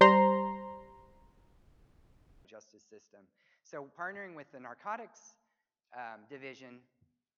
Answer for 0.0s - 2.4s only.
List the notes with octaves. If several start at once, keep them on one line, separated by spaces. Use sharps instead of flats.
G3 C5 A#5 C6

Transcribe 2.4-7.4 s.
justice system. So partnering with the narcotics um, division